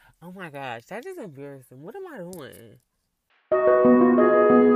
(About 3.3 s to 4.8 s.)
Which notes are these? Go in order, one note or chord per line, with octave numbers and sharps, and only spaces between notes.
F#4 D#5
B4
B3
F4
G#4 D#5
B4
B3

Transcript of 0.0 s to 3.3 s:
Oh my gosh. That is embarrassing. What am I doing?